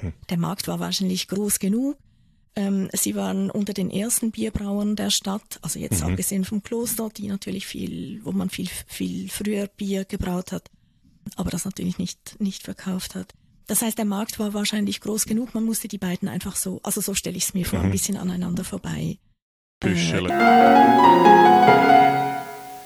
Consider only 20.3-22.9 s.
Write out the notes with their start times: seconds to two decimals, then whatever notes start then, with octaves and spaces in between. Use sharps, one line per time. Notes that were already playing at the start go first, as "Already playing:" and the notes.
Already playing: C#2
20.39 A#3 F5
20.47 F#5
20.61 C#4
20.66 F#5
20.75 G#5
20.82 B2
20.98 B5
21.04 F2 A#5
21.25 G#3 G#5
21.45 B3 F#5
21.62 F#5
21.67 C#3 F5
21.82 F5
21.89 F#5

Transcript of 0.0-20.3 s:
Mhm. Der Markt war wahrscheinlich groß genug. Ähm, sie waren unter den ersten Bierbrauern der Stadt, also jetzt Mhm. abgesehen vom Kloster, die natürlich viel, wo man viel, viel früher Bier gebraut hat, aber das natürlich nicht, nicht verkauft hat. Das heißt, der Markt war wahrscheinlich groß genug, man musste die beiden einfach so, also so stelle ich es mir vor, ein Mhm. bisschen aneinander vorbei. Büschele.